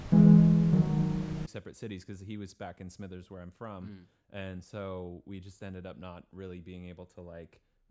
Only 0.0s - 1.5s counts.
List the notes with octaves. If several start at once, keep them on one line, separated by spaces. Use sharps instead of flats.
E3 G#3
D#3 F#3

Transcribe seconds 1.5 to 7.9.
separate cities because he was back in Smithers, where I'm from, Mm. And so we just ended up not really being able to like